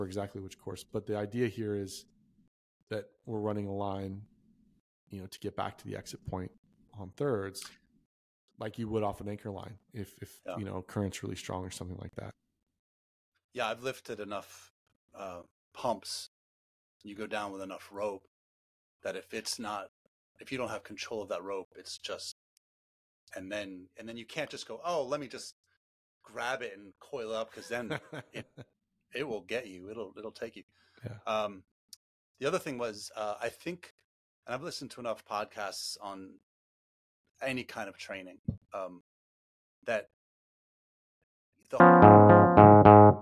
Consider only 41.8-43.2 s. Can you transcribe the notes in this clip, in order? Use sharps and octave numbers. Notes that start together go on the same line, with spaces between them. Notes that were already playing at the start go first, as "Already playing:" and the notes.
Already playing: F3 B3 C#4
G#2
F3
G#2
G#2